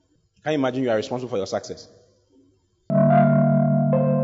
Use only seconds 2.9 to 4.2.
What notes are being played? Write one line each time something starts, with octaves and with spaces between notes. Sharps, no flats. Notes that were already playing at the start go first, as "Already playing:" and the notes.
Already playing: D3 G3 A#3 D#5 E5
F5
C5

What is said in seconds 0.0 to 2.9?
Can you imagine you are responsible for your success?